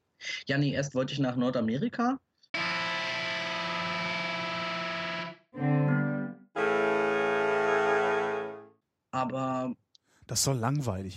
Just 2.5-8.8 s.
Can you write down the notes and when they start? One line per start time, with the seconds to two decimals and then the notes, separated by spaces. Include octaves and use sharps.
2.55 F3 E4
5.56 D3 C4
5.88 G3 B3
6.56 A2 E3 A3 C#4 G#4 F5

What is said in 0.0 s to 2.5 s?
ja. nee, erst wollte ich nach Nordamerika,